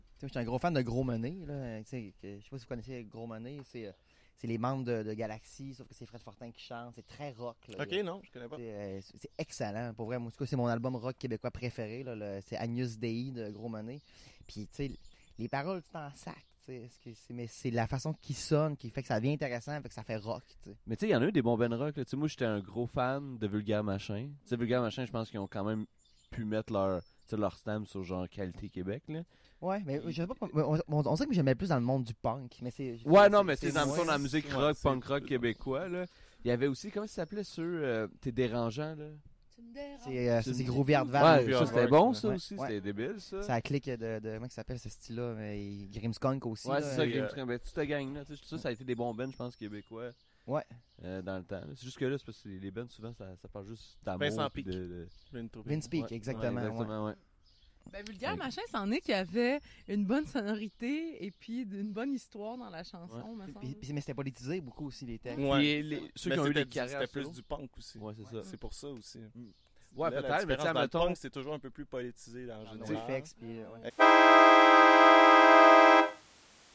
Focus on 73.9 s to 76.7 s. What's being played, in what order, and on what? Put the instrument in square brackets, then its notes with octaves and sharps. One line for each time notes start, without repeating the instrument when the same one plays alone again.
[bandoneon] D#4 E4 G#4 C5 E5 G5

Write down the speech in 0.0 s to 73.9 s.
Tu sais, Je suis un gros fan de Gros Money. Là. Tu sais, que- Je sais pas si vous connaissez Gros Money. C'est euh, c'est les membres de, de Galaxy, sauf que c'est Fred Fortin qui chante. C'est très rock. là. Ok, non, je connais pas. C'est euh, c'est excellent. Pour vrai, moi, en tout cas, c'est mon album rock québécois préféré. là, le- C'est Agnus Dei de Gros Money. Puis, tu sais, les paroles, tu t'en sac. tu sais, ce que c'est- Mais c'est la façon qu'ils sonnent qui fait que ça devient intéressant, fait que ça fait rock. tu sais. Mais tu sais, il y en a eu des bons Ben Rock. là. Tu sais, moi, j'étais un gros fan de Vulgaire Machin. Tu sais, Vulgaire Machin, je pense qu'ils ont quand même pu mettre leur, leur stamp sur genre Qualité Québec. Là. Ouais, mais je sais pas. comment- On, on, que j'aimais plus dans le monde du punk. Mais c'est. Ouais, non, mais c'est dans, mettons, dans la musique rock, punk rock québécois, là, il y avait aussi, comment ça s'appelait ceux, euh, t'es dérangeant, là? C'est euh, C'est c'est une- Groovy Hardval. Ouais, ça c'était bon, ça Ouais, aussi, ouais. c'était débile, ça. Ça clique de, de. Comment s'appelle ce style-là mais Grimmskunk aussi. Ouais, là. c'est ça, euh, Grimmskunk. Ben, toute tu sais, ça, ça a été des bons bands, je pense, québécois. Ouais. euh, dans le temps. C'est juste que là, c'est parce que les bands, souvent, ça, ça parle juste d'amour. Vincent Pic. de- de-. Vince Peak, Ouais, exactement. ouais, ouais. exactement, ouais. Ben, Vulgaire Ouais. Machin, c'en est qu'il y avait une bonne sonorité et puis une bonne histoire dans la chanson, me semble. Puis- puis- mais c'était politisé beaucoup aussi, les textes. Ouais. Puis les- ceux Mais qui ont eu du- carrières C'était plus du punk aussi. Ouais, c'est ça. C'est pour ça aussi. Ouais, Là, peut-être, mais tu sais, différence dans le mettons, punk, c'est toujours un peu plus politisé en Dans général. le puis, ouais.